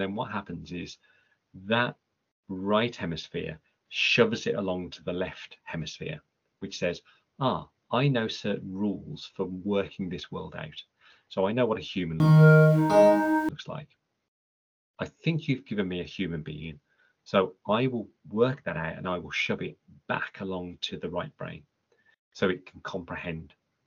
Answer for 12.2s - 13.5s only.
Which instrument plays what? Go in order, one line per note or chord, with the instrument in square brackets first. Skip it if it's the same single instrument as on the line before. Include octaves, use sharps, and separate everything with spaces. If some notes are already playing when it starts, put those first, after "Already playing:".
Already playing: [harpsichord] D#3
[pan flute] A#4
D#4
[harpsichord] G#3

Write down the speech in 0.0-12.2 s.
then what happens is that right hemisphere shoves it along to the left hemisphere, which says, ah, I know certain rules for working this world out. So I know what a human